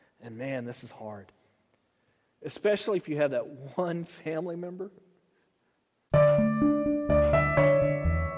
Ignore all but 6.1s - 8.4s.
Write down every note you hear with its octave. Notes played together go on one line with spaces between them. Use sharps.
D3 D5
A3
D4
D4
D2 D5
D3 E5
D3 C#5
D3
E2